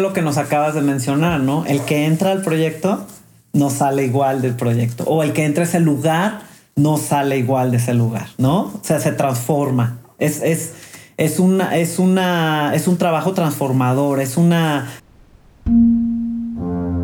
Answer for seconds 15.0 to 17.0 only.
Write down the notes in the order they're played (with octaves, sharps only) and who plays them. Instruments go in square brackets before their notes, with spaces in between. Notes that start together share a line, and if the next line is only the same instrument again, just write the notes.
[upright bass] A#3
[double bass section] F2